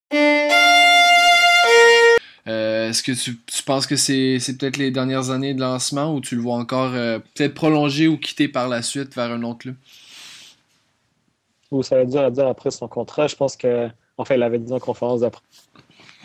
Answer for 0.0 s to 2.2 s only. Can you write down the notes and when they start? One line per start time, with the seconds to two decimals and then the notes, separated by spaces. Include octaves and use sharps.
0.12 D4
0.50 F5
1.66 A#4